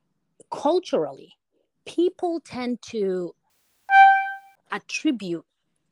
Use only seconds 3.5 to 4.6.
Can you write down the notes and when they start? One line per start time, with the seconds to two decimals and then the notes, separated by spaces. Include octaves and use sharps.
3.91 G5